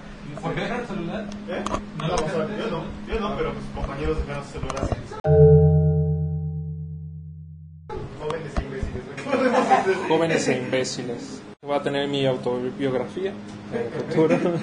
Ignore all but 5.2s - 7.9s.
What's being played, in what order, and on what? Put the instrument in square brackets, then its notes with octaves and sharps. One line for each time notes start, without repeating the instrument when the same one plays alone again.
[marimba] F2 D3 D#3 A4 D#5 G5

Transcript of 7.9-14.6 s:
Jóvenes e imbéciles. Jóvenes e imbéciles. Voy a tener mi autobiografía en el futuro.